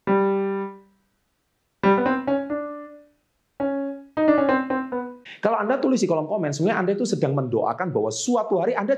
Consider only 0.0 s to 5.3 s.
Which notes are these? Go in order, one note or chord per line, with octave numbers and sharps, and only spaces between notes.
G3
G3
B3
C4
C#4
D4
C#4
D#4
D4
C#4
C4
C4
B3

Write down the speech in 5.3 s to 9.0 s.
Kalau Anda tulis di kolom komen, sebenarnya Anda itu sedang mendoakan bahwa suatu hari Anda